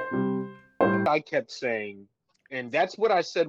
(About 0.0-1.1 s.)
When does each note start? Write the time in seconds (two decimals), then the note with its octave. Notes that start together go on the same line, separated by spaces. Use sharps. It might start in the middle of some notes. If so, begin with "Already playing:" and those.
Already playing: C5
0.11 C3 G3
0.81 A2 G3 C5